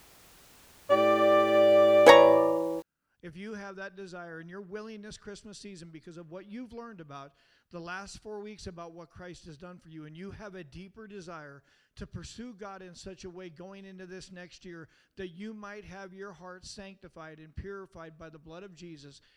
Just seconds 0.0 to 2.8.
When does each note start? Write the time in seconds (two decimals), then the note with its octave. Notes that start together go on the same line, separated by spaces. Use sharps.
0.91 A2 G4 D5
2.06 E3 C#5 A#5